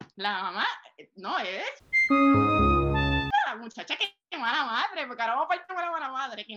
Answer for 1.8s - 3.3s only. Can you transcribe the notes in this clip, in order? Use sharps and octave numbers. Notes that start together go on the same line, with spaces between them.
C7
C#4 D#6
G#2
C#2
A5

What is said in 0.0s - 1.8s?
La mamá, no, ella,